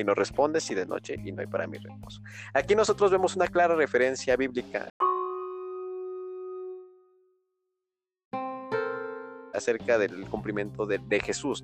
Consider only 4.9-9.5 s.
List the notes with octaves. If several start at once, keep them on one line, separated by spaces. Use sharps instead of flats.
F#4 C6 C#6 D#6
C4
A4 A#4 C5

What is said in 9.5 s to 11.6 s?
acerca del cumplimiento de, de Jesús,